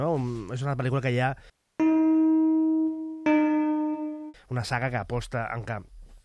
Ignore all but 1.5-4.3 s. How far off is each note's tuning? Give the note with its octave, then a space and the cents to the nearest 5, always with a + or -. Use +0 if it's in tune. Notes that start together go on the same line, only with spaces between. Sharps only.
D#4 +35
D#4 -35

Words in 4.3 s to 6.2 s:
una saga que aposta en que